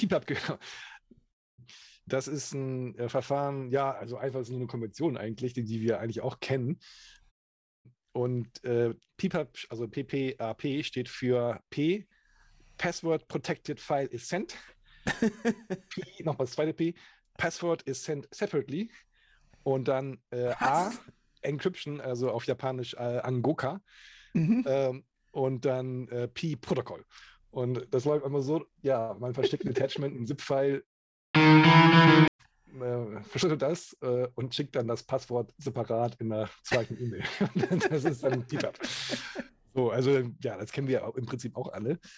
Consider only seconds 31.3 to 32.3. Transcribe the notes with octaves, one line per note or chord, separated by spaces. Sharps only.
D#3
E3
E3
D#3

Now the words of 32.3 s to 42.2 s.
äh, verschlüsselt das äh, und schickt dann das Passwort separat in der zweiten E-Mail. das ist dann TPAP. So, also ja, das kennen wir im Prinzip auch alle.